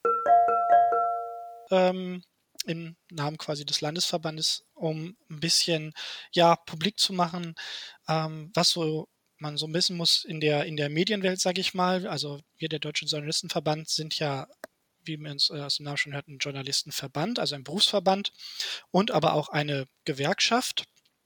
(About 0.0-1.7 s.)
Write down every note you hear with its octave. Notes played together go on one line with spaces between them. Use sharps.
A#4
D5 F5
A#4
D5 F5
A#4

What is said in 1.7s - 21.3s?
Ähm, im Namen quasi des Landesverbandes, um ein bisschen ja publik zu machen, ähm, was so man so wissen muss in der in der Medienwelt, sage ich mal. Also wir der Deutsche Journalistenverband sind ja wie man es äh, aus dem Namen schon hört, ein Journalistenverband, also ein Berufsverband und aber auch eine Gewerkschaft